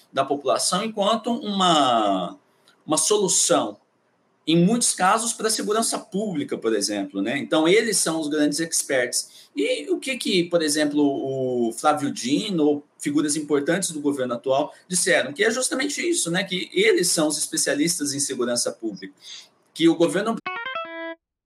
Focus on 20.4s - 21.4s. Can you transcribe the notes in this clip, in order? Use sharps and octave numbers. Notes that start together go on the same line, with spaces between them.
F#4
A#4
C5
E5
E4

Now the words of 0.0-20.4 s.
da população enquanto uma uma solução, em muitos casos, para a segurança pública, por exemplo. Né? Então, eles são os grandes experts. E o que, que, por exemplo, o Flávio Dino, ou figuras importantes do governo atual, disseram? Que é justamente isso, né? que eles são os especialistas em segurança pública. Que o governo